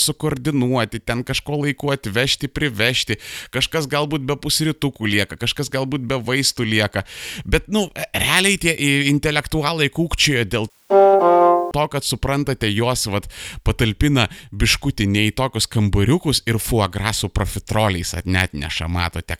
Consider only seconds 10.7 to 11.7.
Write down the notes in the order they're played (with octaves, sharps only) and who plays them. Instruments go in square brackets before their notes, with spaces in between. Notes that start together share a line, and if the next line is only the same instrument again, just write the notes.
[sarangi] G3
F3